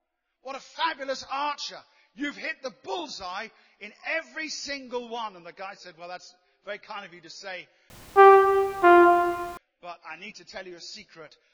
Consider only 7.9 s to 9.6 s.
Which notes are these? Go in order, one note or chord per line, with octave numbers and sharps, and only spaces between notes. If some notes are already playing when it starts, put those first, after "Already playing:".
G4
F4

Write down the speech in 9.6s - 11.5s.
but I need to tell you a secret.